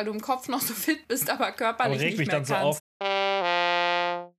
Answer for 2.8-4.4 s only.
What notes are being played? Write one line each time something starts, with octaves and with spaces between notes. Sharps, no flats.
G3
F3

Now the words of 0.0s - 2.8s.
du im Kopf noch so fit bist, aber körperlich reg nicht mich mehr dann so kannst.